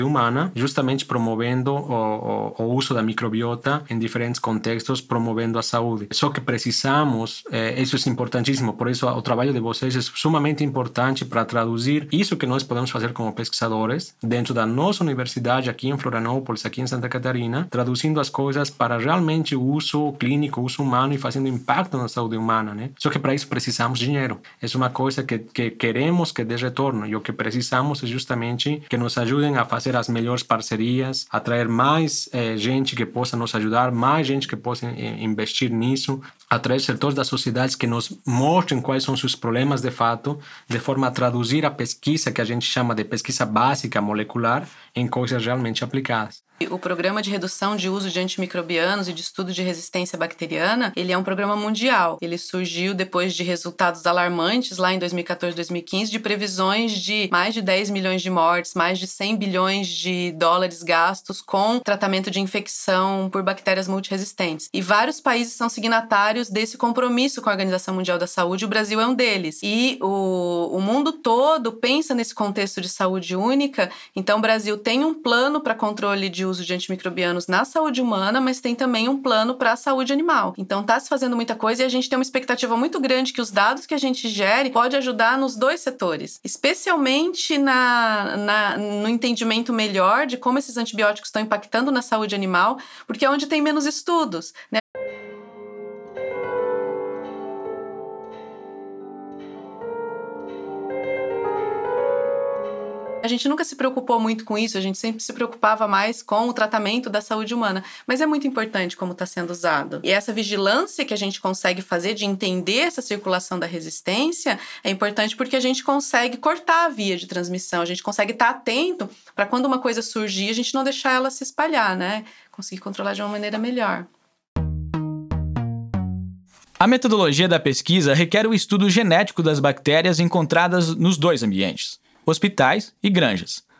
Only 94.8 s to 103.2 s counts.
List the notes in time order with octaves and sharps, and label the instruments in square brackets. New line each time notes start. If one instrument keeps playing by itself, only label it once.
[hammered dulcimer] G#2 [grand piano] C5
[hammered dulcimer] F3 A#3
G#2
F3 A#3
G2
[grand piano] C5
[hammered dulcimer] E3 A3 C#4 [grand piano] B4
[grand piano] B4
[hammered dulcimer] G2 [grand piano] A4
[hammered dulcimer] E3 A3 C#4
C3
E3 A3 C4
[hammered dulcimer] C3 [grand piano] A4
[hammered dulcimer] E3 A3 C4
D3
G3 B3
D3
G3 B3
D3
F3 A3
[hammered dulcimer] D3 [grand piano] A#4
[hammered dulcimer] F3 A3
G2
D#3 G3
[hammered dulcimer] G2 [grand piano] C5
[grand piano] C5
[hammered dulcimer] D#3 G3 [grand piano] C5
[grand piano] A#4
[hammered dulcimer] F3 [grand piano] G#4
[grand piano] A4
[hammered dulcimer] A3 C#4 F#4 [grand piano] A#4
[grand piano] B4
[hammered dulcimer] F3 [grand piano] C#5
[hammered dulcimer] A3 C#4 F#4
G#2
F3 A3
[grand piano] C5